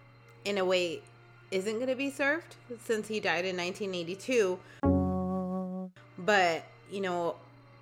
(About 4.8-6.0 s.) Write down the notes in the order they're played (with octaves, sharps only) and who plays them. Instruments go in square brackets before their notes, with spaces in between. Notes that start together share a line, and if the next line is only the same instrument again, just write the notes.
[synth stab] F2 C#3 C#4 [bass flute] F#3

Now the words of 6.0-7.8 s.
But, you know,